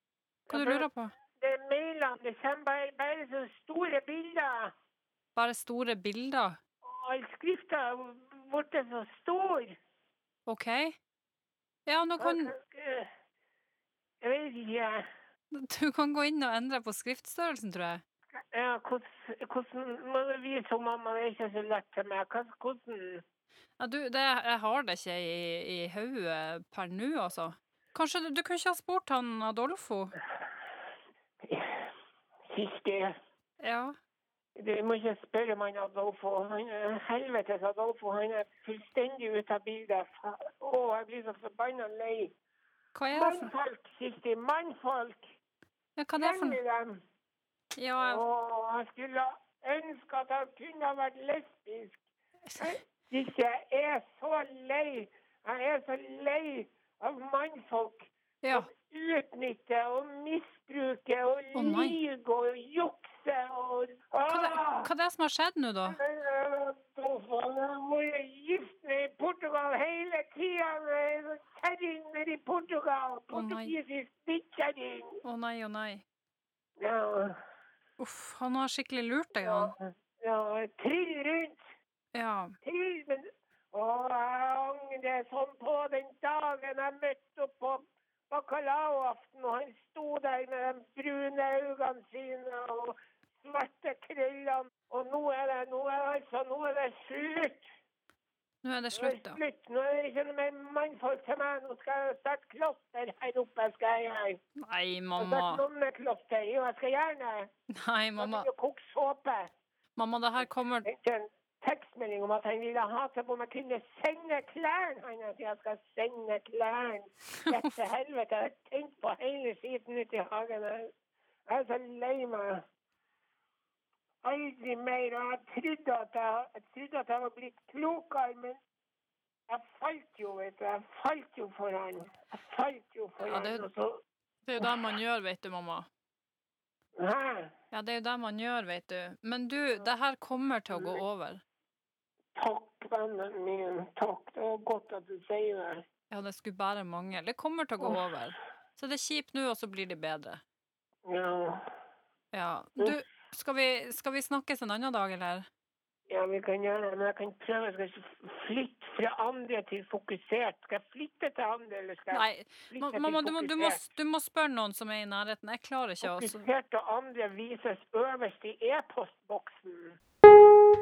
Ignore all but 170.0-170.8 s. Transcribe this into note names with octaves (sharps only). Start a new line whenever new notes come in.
G#4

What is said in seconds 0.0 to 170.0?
Hva du lurer på? Det er mailene, det kommer bare, bare så store bilder. Bare store bilder? Og all skrifta er borte så stor. OK. Ja, nå kan Jeg vet ikke. Du kan gå inn og endre på skriftstørrelsen, tror jeg. Ja, hvordan, hvordan må du mamma? Er ikke så lett til meg. Hvordan Ja, du, det, jeg har det ikke i, i hodet per nå, altså. Kanskje du, du kunne ikke ha spurt han Adolfo? Siste Ja. du må ikke spørre om han Adolfo. Han helvetes Adolfo. Han er fullstendig ute av bildet. Å, jeg blir så forbanna lei. Hva er det Mannfolk, Kirsti. Mannfolk. ja, Hva er det for noe? Ja, Og jeg skulle ønske at han kunne ha vært lesbisk. Jeg, jeg er så lei. Jeg er så lei av mannfolk ja. som utnytter og misbruker og oh, lyver og jukser og Hva, det, hva er det som har skjedd nå, da? Jeg må jeg Portugal hele tida. Kjerring nede i Portugal. Portugisisk bittkjerring. Å nei, å nei. Ja. Uff, han har skikkelig lurt deg, han. ja, trill rundt. Ja. Trill, men å, jeg angrer sånn på den dagen jeg møtte opp på bacalaoaften, og han sto der med de brune øynene sine og svarte krøllene. Og nå er det, nå er det altså, nå er det slutt. Nå er det Nå er slutt, det slutt. Nå er det ikke noe mer mannfolk til meg. Nå skal jeg starte kloster her oppe. skal jeg. Nei, Jeg skal mamma. Starte nonnekloster. Jo, jeg skal gjerne. Nei, Jeg mamma. skal koke såpe. Mamma, det her kommer Ikke en tekstmelding om at han ville ha til om jeg kunne sende klærne hans. Jeg skal sende klærne. Dette helvete. Jeg har tent på hele skiten ute i hagen. Jeg jeg er så lei meg. Aldri mer. Og jeg trodde at jeg, jeg trodde at jeg var blitt klokere, men jeg falt jo, vet du. Jeg falt jo for han. Jeg falt jo for Ja, det- han. Så Det er jo det man gjør, vet du, mamma. Hæ? Ja, det er jo det man gjør, vet du. Men du, det her kommer til å gå over. Takk, vennen min. Takk. Det var godt at du sier det. Ja, det skulle bare mangle. Det kommer til å gå over. Så det er kjipt nå, og så blir det bedre. Ja. Ja. Du, skal vi, skal vi snakkes en annen dag, eller? ja, vi kan gjøre det, men jeg kan prøve. Skal jeg flytte fra andre til fokusert? Skal jeg flytte til andre, eller skal jeg flytte til mamma, du må, du, må, du må spørre noen som er i nærheten. Jeg klarer ikke å Fokusert og andre vises øverst i e-postboksen.